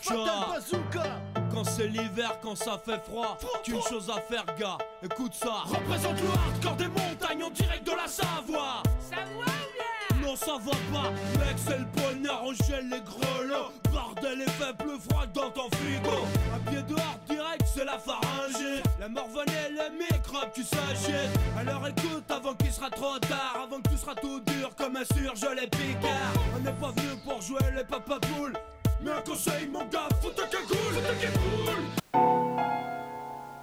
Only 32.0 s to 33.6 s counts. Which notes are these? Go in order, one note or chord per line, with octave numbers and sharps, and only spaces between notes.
C#3 F3 B3 F#5 A5
F5 G#5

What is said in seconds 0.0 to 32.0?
Fatal Bazooka. Quand c'est l'hiver, quand ça fait froid, qu'une chose à faire gars, écoute ça. Représente le hardcore des montagnes en direct de la Savoie. Non ça va pas, mec c'est le bonheur, on gèle les grelots. Bordel et fait plus froid que dans ton frigo. Un pied dehors direct c'est la pharyngée La morvonne et les microbes qui s'agitent Alors écoute avant qu'il sera trop tard Avant que tu seras tout dur comme un surgelé les picards On n'est pas venu pour jouer les papapoules Mais un conseil mon gars, faut ta cagoule Faut ta cagoule,